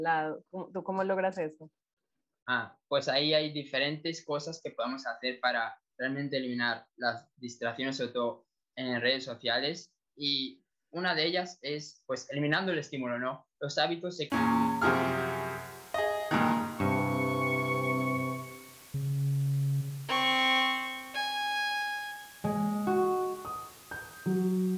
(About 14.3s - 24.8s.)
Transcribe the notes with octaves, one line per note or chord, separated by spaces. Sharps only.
E2 A#2 C#4
F#2 C3 F3 G#4 F6
G#4 D#5
G2 A#2 D#3
G2 C3 E3 C#6
C#3
C4 C#6
G#5
G#3
F#4
D#6
G6
F#3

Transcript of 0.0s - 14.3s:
lado. ¿Tú cómo logras eso? Ah, pues ahí hay diferentes cosas que podemos hacer para realmente eliminar las distracciones, sobre todo en redes sociales. Y una de ellas es, pues, eliminando el estímulo, ¿no? Los hábitos se